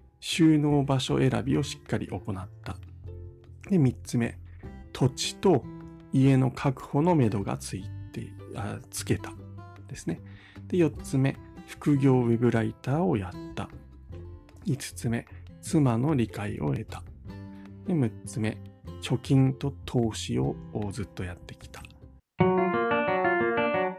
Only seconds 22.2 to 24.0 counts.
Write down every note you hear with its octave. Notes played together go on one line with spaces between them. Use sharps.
F#3
F4
A#3
D4
F#3
F4
A#3
D4
F#3